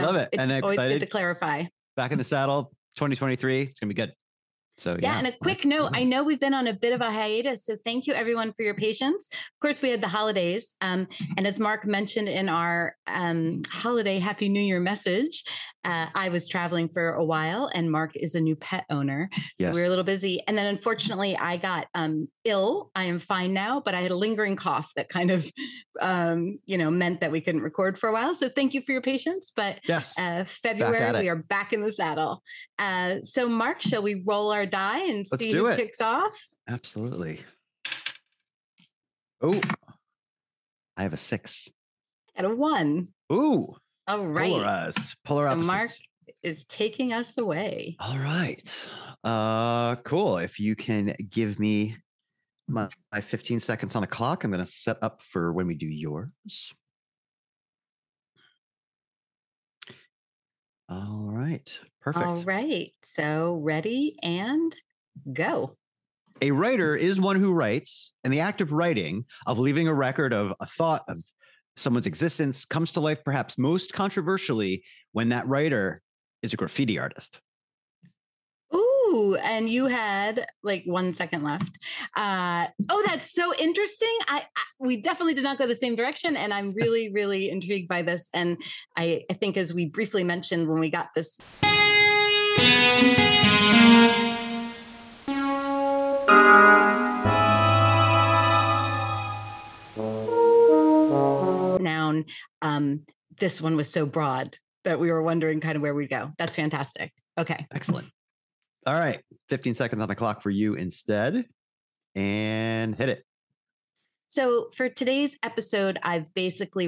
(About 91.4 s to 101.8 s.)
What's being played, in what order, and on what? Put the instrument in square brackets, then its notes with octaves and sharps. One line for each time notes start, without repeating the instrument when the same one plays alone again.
[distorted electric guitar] G#4
B3
G#4
G#3
A#3
[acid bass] C#4
[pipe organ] G#3 [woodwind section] B3 D4 G4 [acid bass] G#4 [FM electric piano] D#6 F6
[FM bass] G#2 [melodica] C4 C#4 D5 [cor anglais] E4 [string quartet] G#5 D#6
[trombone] A2
A#4
D#4
C#3
F#3